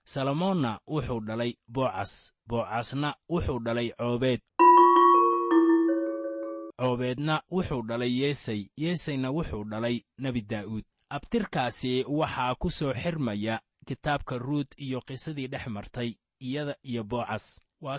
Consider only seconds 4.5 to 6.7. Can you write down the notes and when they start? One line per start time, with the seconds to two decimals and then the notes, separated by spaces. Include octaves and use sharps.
4.59 F4 B5
4.77 F4 C#6
4.96 F4 C#6
5.14 A#4
5.33 A#4
5.51 E4 D6
5.69 E4
5.88 C#5
6.06 G#4
6.24 C#5
6.43 G#4